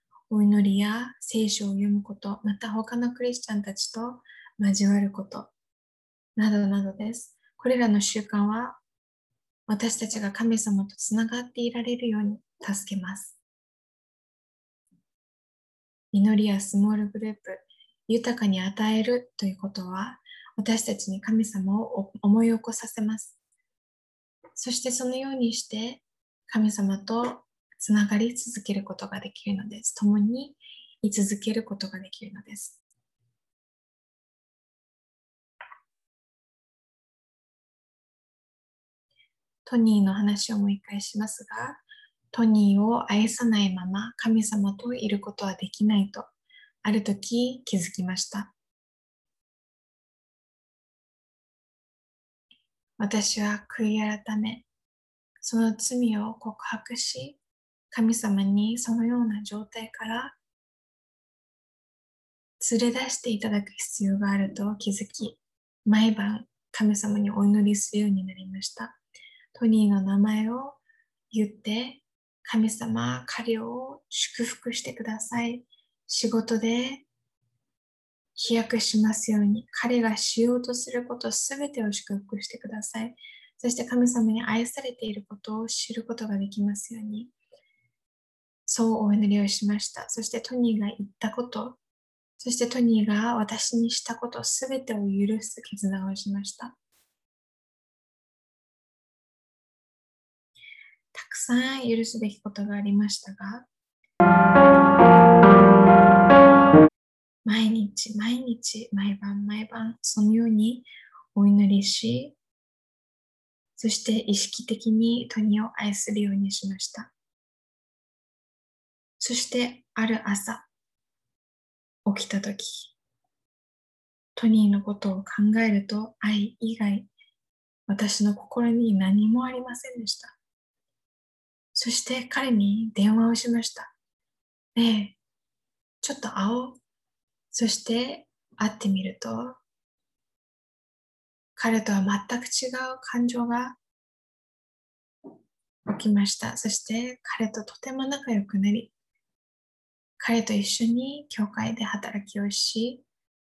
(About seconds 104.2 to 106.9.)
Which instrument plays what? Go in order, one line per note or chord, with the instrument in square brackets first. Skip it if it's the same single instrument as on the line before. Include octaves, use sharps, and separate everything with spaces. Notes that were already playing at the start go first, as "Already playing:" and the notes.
Already playing: [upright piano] F3 [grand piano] G3 F4
[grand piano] C#4
[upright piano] F3 [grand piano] A#3
[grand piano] G3
F4
C#4
[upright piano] D#3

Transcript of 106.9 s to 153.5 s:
毎日毎日毎晩毎晩そのようにお祈りし、そして意識的にトニーを愛するようにしました。そしてある朝、起きたとき、トニーのことを考えると愛以外、私の心に何もありませんでした。そして彼に電話をしました。ねえ、ちょっと会おう。そして会ってみると、彼とは全く違う感情が起きました。そして彼ととても仲良くなり、彼と一緒に教会で働きをし、